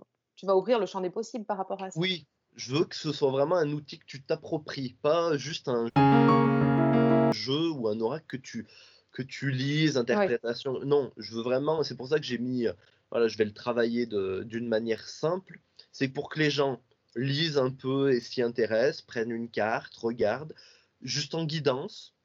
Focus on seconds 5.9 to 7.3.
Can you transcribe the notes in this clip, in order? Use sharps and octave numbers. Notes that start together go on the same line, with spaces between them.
C#3 G#5
A#3
C#3 C#6
A#3
C#3
E4
A#3
E4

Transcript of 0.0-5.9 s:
tu, vas ouvrir le champ des possibles par rapport à ça. Oui, je veux que ce soit vraiment un outil que tu t'appropries, pas juste un